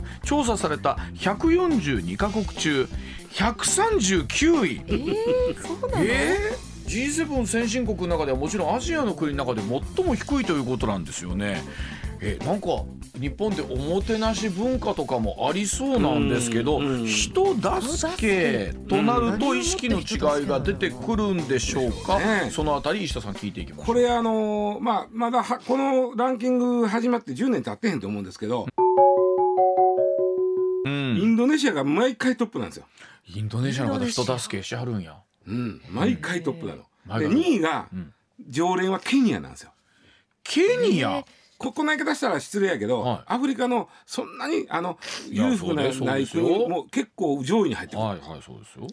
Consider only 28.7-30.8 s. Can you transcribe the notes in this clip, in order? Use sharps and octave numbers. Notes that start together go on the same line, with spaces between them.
F#4 A5
C#5 G#5
F#4
F#4 G#5
C#5 F#5
F#4 F#5
C#5 D#5
F#4
F#4
F#4